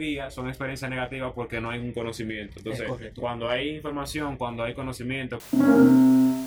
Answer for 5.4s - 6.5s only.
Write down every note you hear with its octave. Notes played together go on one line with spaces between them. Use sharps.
C3
C#4
A#3
C3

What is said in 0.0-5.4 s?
día son experiencias negativas porque no hay un conocimiento. Entonces, cuando hay información, cuando hay conocimiento,